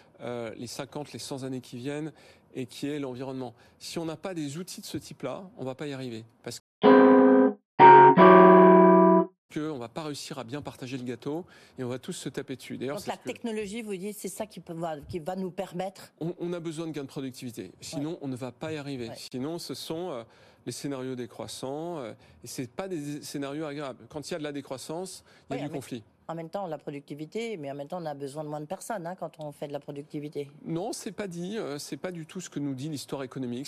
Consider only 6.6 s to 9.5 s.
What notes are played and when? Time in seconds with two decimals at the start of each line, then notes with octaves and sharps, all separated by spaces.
6.84 G#3 B3 C4
7.80 C#3 F#4 G5 A#5
8.17 F#3 E4 F#4 G4 C#5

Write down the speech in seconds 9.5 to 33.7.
que on va pas réussir à bien partager le gâteau, et on va tous se taper dessus. D'ailleurs, donc la technologie, vous dites, c'est ça qui, peut, qui va nous permettre. On, a besoin de gains de productivité. Sinon, on ne va pas y arriver. Sinon, ce sont euh, les scénarios décroissants, euh, et c'est pas des scénarios agréables. Quand il y a de la décroissance, il y a du conflit en même temps la productivité, mais en même temps on a besoin de moins de personnes hein, quand on fait de la productivité. Non, c'est pas dit, euh, c'est pas du tout ce que nous dit l'histoire économique.